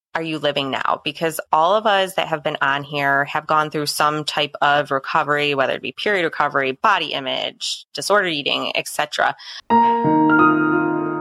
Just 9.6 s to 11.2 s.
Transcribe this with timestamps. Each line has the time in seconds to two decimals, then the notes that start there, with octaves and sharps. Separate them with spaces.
9.70 A#3 A#5
10.04 D#3
10.30 F6
10.38 F4 D#6
10.72 F4